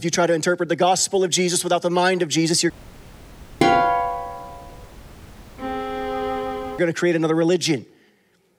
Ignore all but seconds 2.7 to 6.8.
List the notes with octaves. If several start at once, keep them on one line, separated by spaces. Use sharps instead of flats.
B4 C#5 F5 G5
C4 G#4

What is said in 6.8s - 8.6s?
going to create another religion.